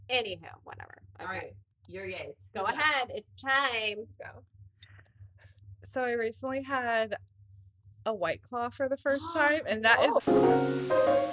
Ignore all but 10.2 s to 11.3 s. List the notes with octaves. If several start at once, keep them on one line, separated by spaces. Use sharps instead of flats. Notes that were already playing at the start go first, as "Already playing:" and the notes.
C#3 F#3 C4 F4 G#4
F#4 A#4
C5 D#5
C#5 F5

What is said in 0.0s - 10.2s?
Anywho, whatever. All right, your yays. Go Who's up? ahead. It's time. go. so I recently had a white claw for the first time, and that is Whoa.